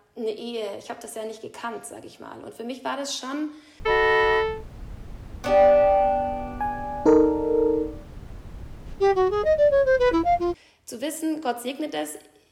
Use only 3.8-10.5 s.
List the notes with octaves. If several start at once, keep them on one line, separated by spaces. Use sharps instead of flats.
F#4 A4 D#5 B5
B3 D4 G4
G#5
D#4 A4 A#4
G4
F#4
G#4
D#5
D5
C#5
C5
B4
E4
F5
F4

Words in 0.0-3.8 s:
eine Ehe. Ich habe das ja nicht gekannt, sage ich mal. Und für mich war das schon